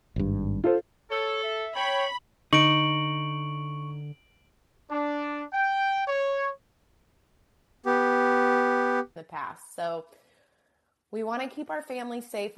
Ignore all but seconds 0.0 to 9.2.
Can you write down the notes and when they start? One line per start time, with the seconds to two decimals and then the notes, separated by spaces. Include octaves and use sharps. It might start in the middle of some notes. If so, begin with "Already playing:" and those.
0.16 G#1 G2
0.64 F4 A4 C5
1.11 A4 C#5
1.44 E5
1.75 C#5 G5 B5
2.53 D3 D#4 C#6 D7 F#7
4.90 D4
5.54 G5
6.08 C#5
7.86 B3 G4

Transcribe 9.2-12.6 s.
the past. So we want to keep our family safe